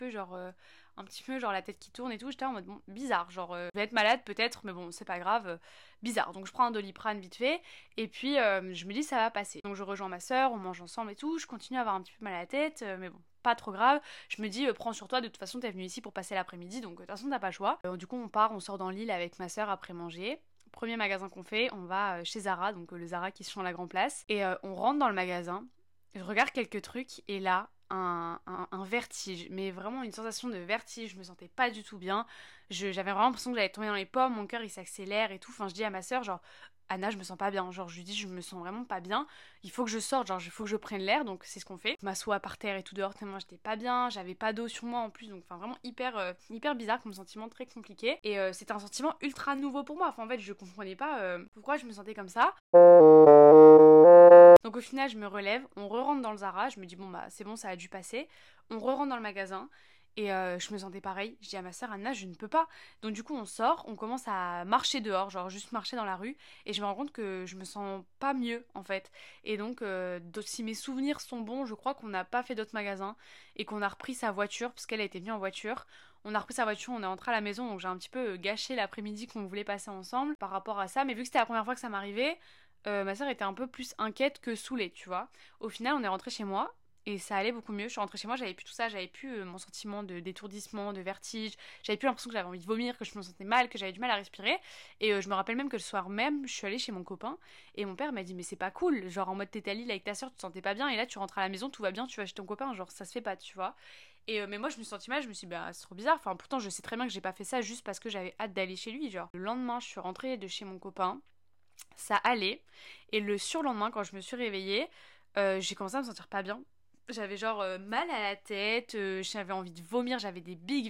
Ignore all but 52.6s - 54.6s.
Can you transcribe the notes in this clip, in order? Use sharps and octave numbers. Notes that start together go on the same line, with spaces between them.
F3
D#3
D3
D#3
D#3
F3
F3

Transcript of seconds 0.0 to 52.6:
peu genre, euh, un petit peu genre la tête qui tourne et tout. J'étais en mode bon, bizarre, genre euh, je vais être malade peut-être, mais bon c'est pas grave, bizarre. Donc je prends un doliprane vite fait et puis je me dis ça va passer. Donc je rejoins ma soeur, on mange ensemble et tout. Je continue à avoir un petit peu mal à la tête, mais bon pas trop grave. Je me dis, prends sur toi, de toute façon, t'es venu ici pour passer l'après-midi, donc de toute façon, t'as pas le choix. du coup, on part, on sort dans l'île avec ma soeur après manger. Premier magasin qu'on fait, on va euh, chez Zara, donc euh, le Zara qui se change la Grand Place. Et euh, on rentre dans le magasin, je regarde quelques trucs, et là, un, un, vertige, mais vraiment une sensation de vertige, je me sentais pas du tout bien, j'avais vraiment l'impression que j'allais tomber dans les pommes, mon cœur il s'accélère et tout, enfin je dis à ma soeur genre Anna, je me sens pas bien. Genre, je lui dis, je me sens vraiment pas bien. Il faut que je sorte, genre, il faut que je prenne l'air. Donc, c'est ce qu'on fait. Je m'assois par terre et tout dehors tellement j'étais pas bien. J'avais pas d'eau sur moi en plus. Donc, enfin, vraiment hyper, euh, hyper bizarre comme sentiment, très compliqué. Et euh, c'était un sentiment ultra nouveau pour moi. Enfin, en fait, je comprenais pas euh, pourquoi je me sentais comme ça.